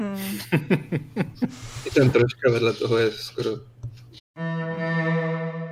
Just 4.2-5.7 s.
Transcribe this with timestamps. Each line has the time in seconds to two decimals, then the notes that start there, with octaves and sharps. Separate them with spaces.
4.37 E3
4.74 E3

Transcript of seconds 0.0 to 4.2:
Hmm. I ten troška vedle toho je skoro...